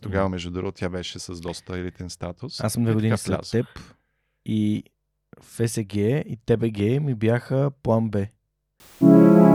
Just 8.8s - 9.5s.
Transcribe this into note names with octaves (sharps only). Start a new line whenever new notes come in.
C#3 F3 G#3 C#4 E4
C#3 F3 G#3 C#4 E4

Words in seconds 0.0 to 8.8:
Тогава, между другото, тя беше с доста елитен статус. Аз съм две И години след теб и ФСГ и ТБГ ми бяха план Б.